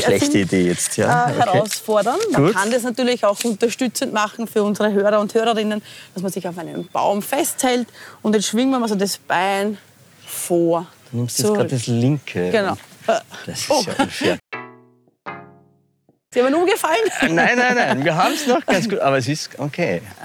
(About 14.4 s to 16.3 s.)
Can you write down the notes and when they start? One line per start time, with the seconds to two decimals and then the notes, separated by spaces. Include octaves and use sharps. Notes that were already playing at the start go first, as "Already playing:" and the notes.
14.53 B2 E4 G4 A4
15.26 G2 C#3 F3 G#4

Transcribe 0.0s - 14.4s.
eine schlechte Idee jetzt, ja. äh, Okay. herausfordern. Man Gut. kann das natürlich auch unterstützend machen für unsere Hörer und Hörerinnen, dass man sich auf einem Baum festhält und jetzt schwingen wir mal so das Bein vor. Du nimmst jetzt gerade das linke. Genau. Das ist oh, ja unfair.